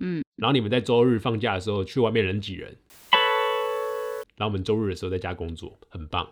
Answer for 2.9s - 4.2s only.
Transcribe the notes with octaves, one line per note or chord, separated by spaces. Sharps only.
A4 B4 C#5 A5 B5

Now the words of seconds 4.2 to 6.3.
然后我们周日的时候在家工作，很棒。